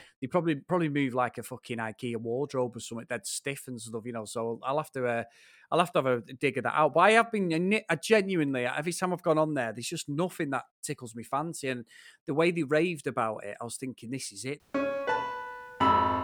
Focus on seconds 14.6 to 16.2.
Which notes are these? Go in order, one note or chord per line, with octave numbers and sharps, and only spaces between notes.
C#4
B4 A5
G#1 F2 B5 E6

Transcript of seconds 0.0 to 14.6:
they probably probably move like a fucking IKEA wardrobe or something dead stiff and stuff, you know. So I'll have to. Uh, I'll have to have a dig of that out. But I have been I genuinely every time I've gone on there, there's just nothing that tickles me fancy. And the way they raved about it, I was thinking, this is it.